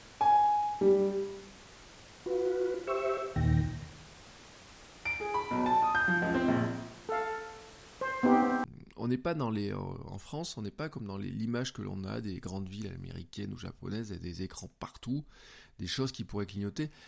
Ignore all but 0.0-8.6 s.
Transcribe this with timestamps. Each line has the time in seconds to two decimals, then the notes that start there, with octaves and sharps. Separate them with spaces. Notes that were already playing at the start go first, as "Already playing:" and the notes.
0.21 G#5
0.81 G3
2.26 F4 F#4 B4
2.87 G4 C5 E5 C#6 E6
3.36 D#2 A#2 D#3 G5 A#6
5.05 D7
5.20 G#4
5.34 B5
5.51 B1
5.66 A5
5.82 D#6
5.95 G6
6.08 F3
6.22 C#2
6.34 C4
6.48 A#1
7.09 A4 F5
8.01 C5
8.23 B3 C4 D#4 G4 C5
8.42 C4